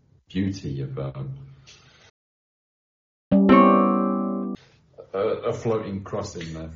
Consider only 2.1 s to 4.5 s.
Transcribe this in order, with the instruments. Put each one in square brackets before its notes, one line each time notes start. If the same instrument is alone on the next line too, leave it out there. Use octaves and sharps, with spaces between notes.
[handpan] G3 C#4
[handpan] B3 E4 G4 [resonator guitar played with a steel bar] C4 C#5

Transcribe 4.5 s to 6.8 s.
a, a, floating cross in there.